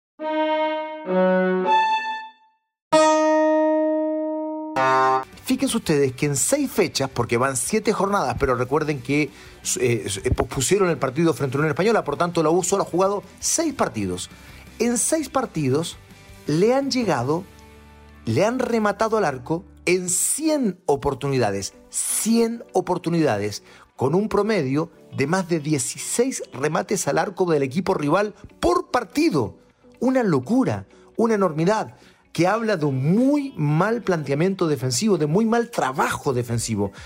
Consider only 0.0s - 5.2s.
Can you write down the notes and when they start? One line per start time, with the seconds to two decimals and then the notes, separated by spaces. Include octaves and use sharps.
0.22 D#4
1.07 F#3
1.67 A5
2.93 D#4
4.76 C3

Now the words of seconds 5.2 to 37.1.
Fíjense ustedes que en seis fechas, porque van siete jornadas, pero recuerden que eh, eh, pusieron el partido frente a la Unión Española, por tanto la U solo ha jugado seis partidos. En seis partidos le han llegado, le han rematado al arco en 100 oportunidades. 100 oportunidades, con un promedio de más de 16 remates al arco del equipo rival por partido. Una locura, una enormidad que habla de un muy mal planteamiento defensivo, de muy mal trabajo defensivo.